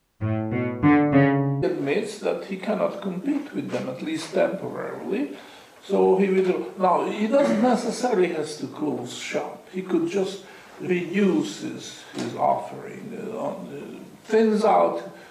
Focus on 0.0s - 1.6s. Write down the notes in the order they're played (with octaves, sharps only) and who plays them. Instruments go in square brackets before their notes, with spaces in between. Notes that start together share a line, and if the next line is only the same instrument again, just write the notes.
[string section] A2
B2
D3
C#3